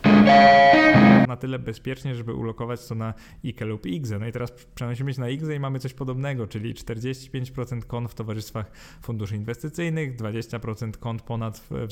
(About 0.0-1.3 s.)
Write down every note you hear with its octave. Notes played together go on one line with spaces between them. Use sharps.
D3 G#3
C#5 F5
D#4
C3 G#3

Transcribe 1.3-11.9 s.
na tyle bezpiecznie, żeby ulokować to na IKE lub IGZE. No i teraz przenosimy się na IGZE i mamy coś podobnego, czyli 45% kon w towarzystwach funduszy inwestycyjnych, 20% kont ponad w, w